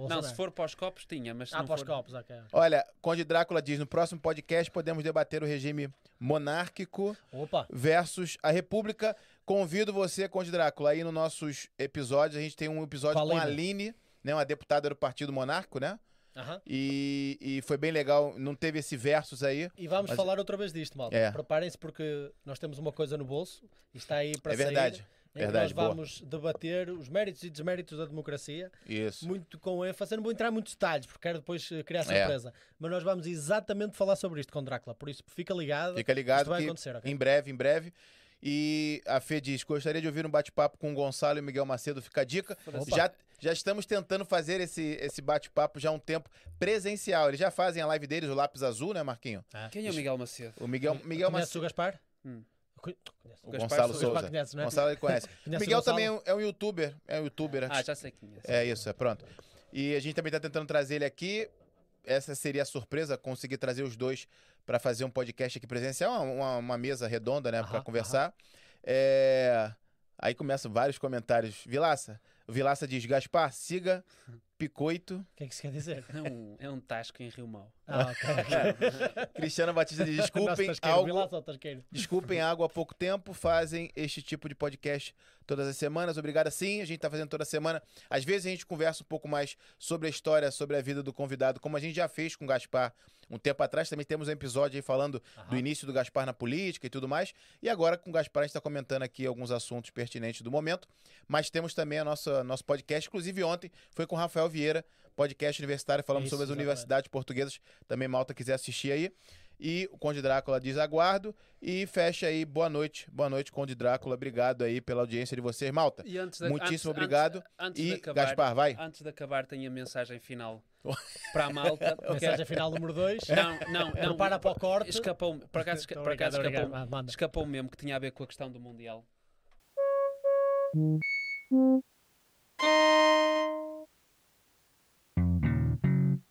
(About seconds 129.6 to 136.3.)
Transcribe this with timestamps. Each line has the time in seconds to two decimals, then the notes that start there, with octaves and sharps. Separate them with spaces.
129.77 C#5
130.24 C#5
130.74 D#3
131.02 C#7
131.51 C4
132.59 D#4 C6
135.17 F2
135.43 D#2 A#2 C#3
135.84 C#3 F#3